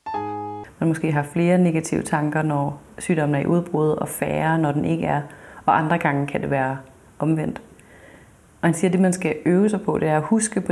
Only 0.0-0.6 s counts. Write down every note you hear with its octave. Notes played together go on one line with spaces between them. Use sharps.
A5
G#2 G#4 G#5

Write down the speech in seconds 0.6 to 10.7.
man måske har flere negative tanker, når sygdommen er i udbrud, og færre, når den ikke er. Og andre gange kan det være omvendt. Og han siger, at det, man skal øve sig på, det er at huske på